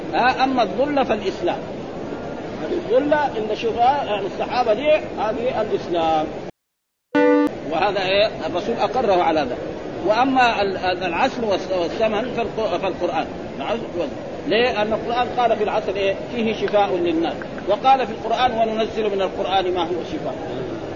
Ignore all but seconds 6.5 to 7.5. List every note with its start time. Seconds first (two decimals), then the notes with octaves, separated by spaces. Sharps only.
7.15 D4 B4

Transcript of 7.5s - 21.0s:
وهذا إيه؟ الرسول أقره على ذلك وأما العسل والثمن فالقرآن ليه؟ لأن القرآن قال في العسل إيه؟ فيه شفاء للناس. وقال في القرآن وننزل من القرآن ما هو شفاء.